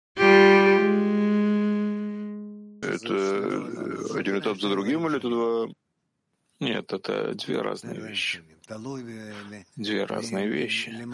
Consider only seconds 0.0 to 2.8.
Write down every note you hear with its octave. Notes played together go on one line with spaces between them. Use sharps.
G3 F4 G4
G#3